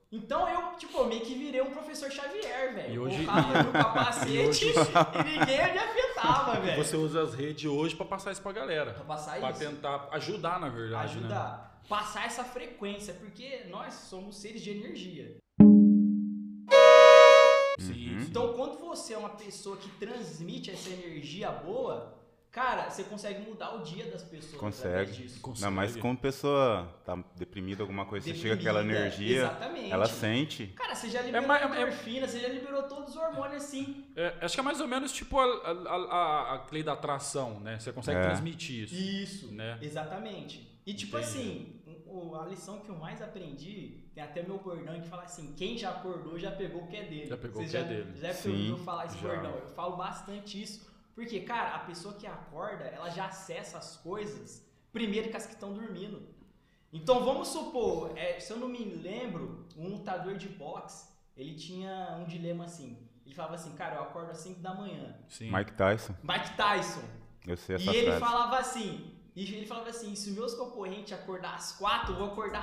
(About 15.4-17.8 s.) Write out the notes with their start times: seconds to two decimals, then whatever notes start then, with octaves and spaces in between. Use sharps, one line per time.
15.60 F#3 G#3 D4
16.71 B4 C#5 D#5